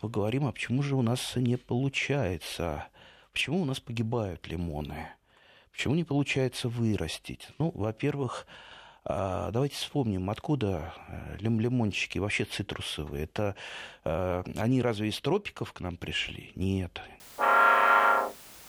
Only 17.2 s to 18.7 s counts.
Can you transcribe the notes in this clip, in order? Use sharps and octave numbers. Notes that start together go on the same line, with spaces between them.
G#2 C3 A#3 C#4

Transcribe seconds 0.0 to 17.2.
поговорим, а почему же у нас не получается, почему у нас погибают лимоны. Почему не получается вырастить? Ну, во-первых, а, давайте вспомним, откуда э, лимончики вообще цитрусовые. Это э, они разве из тропиков к нам пришли? Нет,